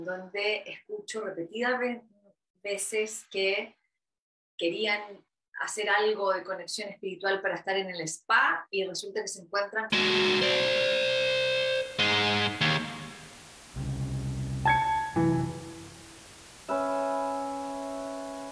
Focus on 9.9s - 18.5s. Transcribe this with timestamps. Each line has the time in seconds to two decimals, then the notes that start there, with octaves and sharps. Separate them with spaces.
9.93 G#3 F#4
10.41 C5 D5
11.99 G#2 G#3
12.61 D#2
13.76 C2 C#3
14.65 A5 G#6 C#7
15.16 F#2 C3 E3 F#3
16.69 C#4 B4 E5